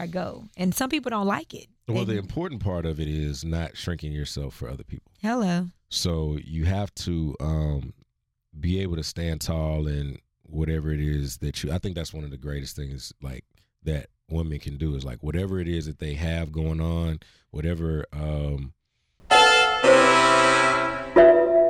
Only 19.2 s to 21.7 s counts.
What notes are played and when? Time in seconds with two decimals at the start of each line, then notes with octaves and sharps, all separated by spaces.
19.31 A4 B4 F5 F#5 A5
19.84 C3 C#4 E4 B4 C5
21.16 F4 B4 E5